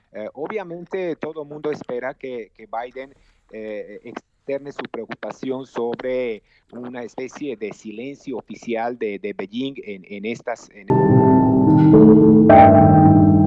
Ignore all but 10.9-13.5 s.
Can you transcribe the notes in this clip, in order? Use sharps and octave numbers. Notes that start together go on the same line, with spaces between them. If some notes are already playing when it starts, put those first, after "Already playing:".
Already playing: C3 D#3 G3 A5
C3
G3
D#3
A3
A3
G2 E5 G5
D#3
G2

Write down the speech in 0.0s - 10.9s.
obviamente todo el mundo espera que, que Biden su preocupación sobre una especie de silencio oficial de, de Beijing en, en, estas, en